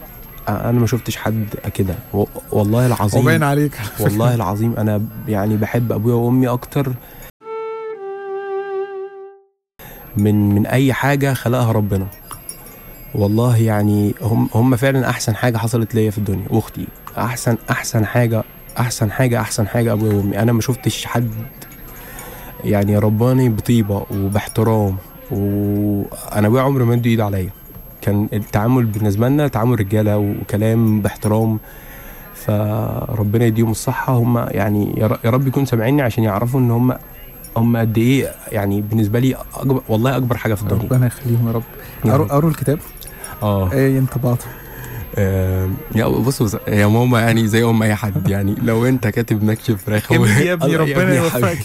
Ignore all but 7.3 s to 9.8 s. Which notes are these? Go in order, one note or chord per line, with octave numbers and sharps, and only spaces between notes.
A4
G4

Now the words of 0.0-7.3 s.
أنا ما شفتش حد كده. والله العظيم وباين عليك والله العظيم أنا يعني بحب أبويا وأمي أكتر